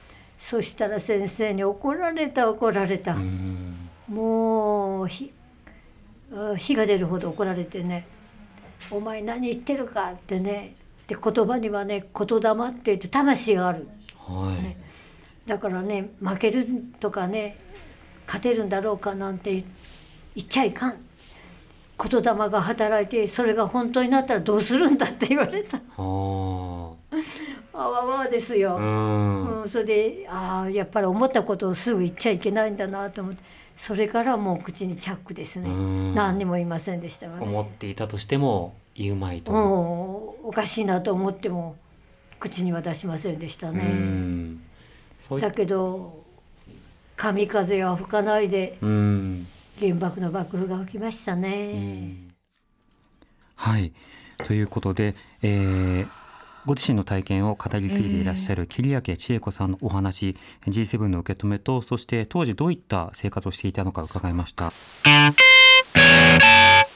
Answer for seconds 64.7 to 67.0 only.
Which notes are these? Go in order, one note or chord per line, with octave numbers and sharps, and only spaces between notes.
D3
C5
E2 C#5
C#5 A5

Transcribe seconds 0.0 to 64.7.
そしたら先生に怒られた怒られた。もう火が出るほど怒られてね「お前何言ってるか」ってね。で言葉にはね言霊って言って魂がある。はい、ね。だからね負けるとかね勝てるんだろうかなんて言っちゃいかん言霊が働いてそれが本当になったらどうするんだって言われた。ああわわですよ。あうん。うん、それでああやっぱり思ったことをすぐ言っちゃいけないんだなと思って。それからもう口にチャックですね。うん。何にも言いませんでしたがね。思っていたとしても言うまいと。もうおかしいなと思っても口には出しませんでしたうねういだけど神風は吹かないで。うん原爆の爆風が吹きましたうね、ん。はい。ということで、えー ご自身の体験を語り継いでいらっしゃる桐明千恵子さんのお話、G7 の受け止めとそして当時どういった生活をしていたのか伺いました。